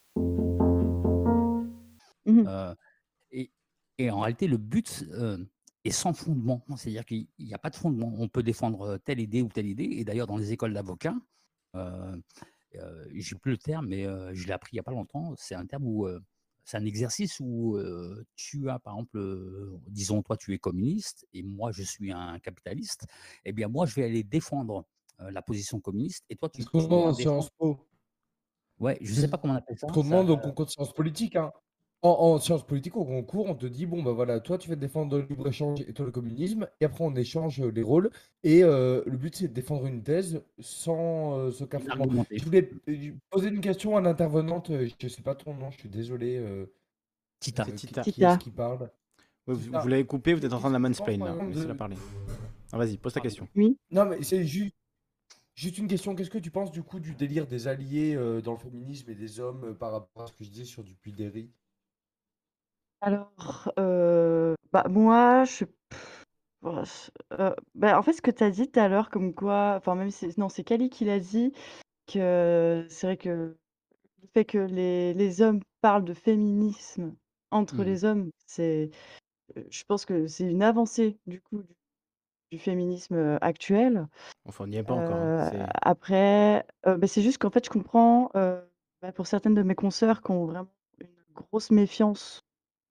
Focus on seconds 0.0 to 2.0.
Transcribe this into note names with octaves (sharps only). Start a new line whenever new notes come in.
F2
F2
F2
F2
F2
A#3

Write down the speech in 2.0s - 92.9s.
Mhm. Euh, et, et en réalité, le but euh, est sans fondement. C'est-à-dire qu'il n'y a pas de fondement. On peut défendre telle idée ou telle idée. Et d'ailleurs, dans les écoles d'avocats, j'ai plus le terme, mais je l'ai appris il n'y a pas longtemps. C'est un terme où c'est un exercice où euh, tu as, par exemple, euh, disons, toi, tu es communiste et moi, je suis un capitaliste. Eh bien, moi, je vais aller défendre euh, la position communiste et toi, tu, vas en Sciences Po. Ouais, je sais pas comment on appelle ça. Autrement, ça- donc on compte sciences politiques. Hein. En, en sciences politiques, au concours, on te dit bon, bah voilà, toi tu vas défendre le libre-échange et toi le communisme, et après on échange les rôles. Et euh, le but c'est de défendre une thèse sans euh. Argumenter. Je voulais euh, poser une question à l'intervenante, euh, je sais pas ton nom, je suis désolé. euh, Tita. euh, C'est qui- Tita. Qui, Tita. est-ce qui parle? Ouais, vous l'avez coupé, vous êtes en train de la mansplain là. exemple, Laissez-la parler. Ah, vas-y, pose ta question. Oui. Non, mais c'est juste, juste une question. Qu'est-ce que tu penses du coup du délire des alliés euh, dans le féminisme et des hommes euh, par rapport à ce que je disais sur du Puy Alors, euh, bah, moi, je. pff, euh, bah, en fait, ce que tu as dit tout à l'heure, comme quoi. Enfin, même si. Non, c'est Kali qui l'a dit, que c'est vrai que le fait que les, les hommes parlent de féminisme entre Mhm. les hommes, c'est. euh, Je pense que c'est une avancée, du coup, du, du féminisme actuel. Enfin, on n'y est pas encore. hein. C'est- après, bah, c'est juste qu'en fait, je comprends bah, pour certaines de mes consoeurs qui ont vraiment une grosse méfiance